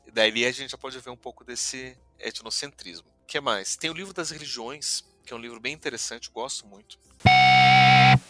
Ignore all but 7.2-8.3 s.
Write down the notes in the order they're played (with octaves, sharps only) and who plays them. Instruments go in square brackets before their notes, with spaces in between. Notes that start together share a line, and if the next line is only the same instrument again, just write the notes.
[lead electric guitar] C2 F#5